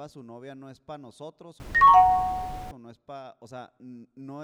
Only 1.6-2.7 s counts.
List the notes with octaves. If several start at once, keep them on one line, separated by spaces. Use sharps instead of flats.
A#6
C#6
A#5
F#5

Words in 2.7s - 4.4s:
o no es para, o sea, no